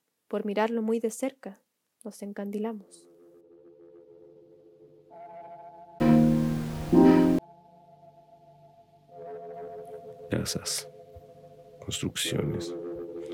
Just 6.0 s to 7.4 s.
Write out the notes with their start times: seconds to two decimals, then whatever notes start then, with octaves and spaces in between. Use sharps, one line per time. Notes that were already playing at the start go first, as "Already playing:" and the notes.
Already playing: D#3 A#3 F4 C5
6.92 F3 C4 D#4 G4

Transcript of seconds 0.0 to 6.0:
por mirarlo muy de cerca, nos encandilamos.